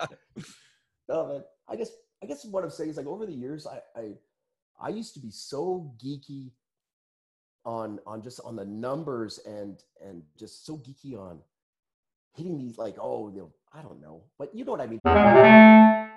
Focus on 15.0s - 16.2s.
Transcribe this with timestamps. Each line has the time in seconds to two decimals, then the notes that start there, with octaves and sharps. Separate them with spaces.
15.06 E2
15.15 G#3
15.24 A#2
15.33 C3
15.42 A3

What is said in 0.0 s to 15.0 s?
no, man. I guess I guess what I'm saying is like over the years, I I, I used to be so geeky on on just on the numbers and and just so geeky on hitting these like oh you know I don't know but you know what I mean?